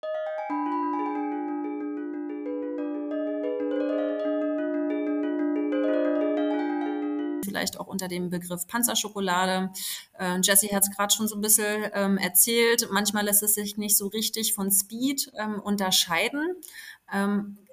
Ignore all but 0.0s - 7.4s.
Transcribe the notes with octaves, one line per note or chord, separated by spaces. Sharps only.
D#5
F5
G5
G#5
D4 B5
F4
B5
D4
G#5
G#4
G5
D4 G#5
F4
D4
G#4
D4
F4
D4
G#4
D4 B4
F4
D4 D5
G#4
D4 D#5
G#4
G#4 B4
D4
C5
D4 D5
G#4 D#5
F5
G#4
D#5
D4
D4
F4
D4
G#4
D4
F4
D4
G#4
D4 C5
F4 D#5
D5
D4
D#5
G#4
D4 F5
G#5
F4
G5
D4
G#4 F5
D4
F4